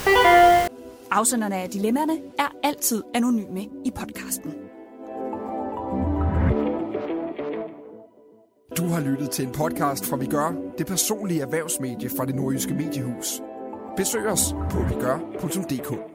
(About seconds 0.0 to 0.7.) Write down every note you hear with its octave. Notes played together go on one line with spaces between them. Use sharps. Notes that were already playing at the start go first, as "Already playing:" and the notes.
G4
B4
F4